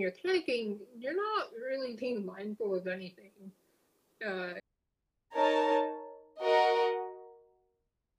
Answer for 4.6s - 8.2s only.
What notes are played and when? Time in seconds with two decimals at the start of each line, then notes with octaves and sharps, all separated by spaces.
5.33 D#4 A#4 C#5 A5
6.41 F#4 A#4 D#5 F#5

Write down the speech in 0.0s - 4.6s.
you're panicking, you're not really being mindful of anything. Uh,